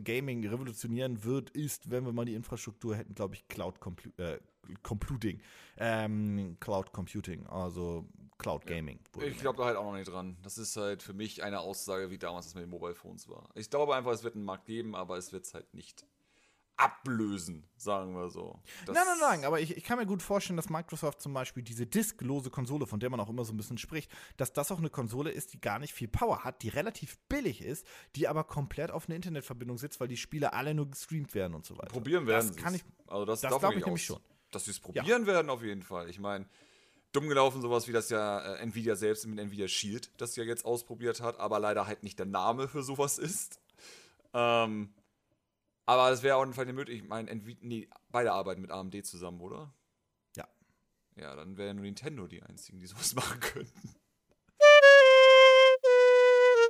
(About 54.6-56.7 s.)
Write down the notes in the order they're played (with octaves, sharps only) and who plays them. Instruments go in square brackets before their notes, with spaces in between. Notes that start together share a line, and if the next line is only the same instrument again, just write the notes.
[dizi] D5
C#5
C5
C5
B4
A#4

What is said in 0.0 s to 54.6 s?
Gaming revolutionieren wird, ist, wenn wir mal die Infrastruktur hätten, glaube ich, Cloud Compu äh, Computing. Ähm, Cloud Computing, also Cloud Gaming. Ja, ich glaube da halt auch noch nicht dran. Das ist halt für mich eine Aussage, wie damals das mit den Mobile Phones war. Ich glaube einfach, es wird einen Markt geben, aber es wird es halt nicht ablösen, sagen wir so. Das nein, nein, nein, aber ich, ich kann mir gut vorstellen, dass Microsoft zum Beispiel diese disklose Konsole, von der man auch immer so ein bisschen spricht, dass das auch eine Konsole ist, die gar nicht viel Power hat, die relativ billig ist, die aber komplett auf eine Internetverbindung sitzt, weil die Spiele alle nur gestreamt werden und so weiter. Probieren werden Das kann ich, also das, das glaube ich nämlich schon. Dass sie es probieren ja. werden auf jeden Fall. Ich meine, dumm gelaufen, sowas wie das ja äh, Nvidia selbst mit Nvidia Shield, das ja jetzt ausprobiert hat, aber leider halt nicht der Name für sowas ist. Ähm, aber das wäre auf jeden Fall eine Möglichkeit. Ich meine, nee, beide arbeiten mit AMD zusammen, oder? Ja. Ja, dann wäre nur Nintendo die einzigen, die sowas machen könnten.